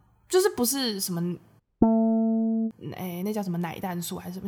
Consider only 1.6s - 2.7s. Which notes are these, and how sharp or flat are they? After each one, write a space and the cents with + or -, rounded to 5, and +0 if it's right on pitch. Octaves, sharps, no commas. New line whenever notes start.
A3 +35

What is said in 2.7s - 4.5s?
哎、欸，那叫什么奶蛋素还是什么？